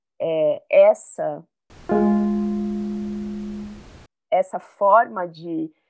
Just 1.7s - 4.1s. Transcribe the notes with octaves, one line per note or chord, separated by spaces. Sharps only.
G#3 F4